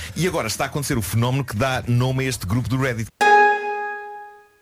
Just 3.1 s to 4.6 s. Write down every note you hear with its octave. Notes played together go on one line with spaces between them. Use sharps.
G#4 G#5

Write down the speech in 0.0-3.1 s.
E agora está a acontecer o fenómeno que dá nome a este grupo do Reddit,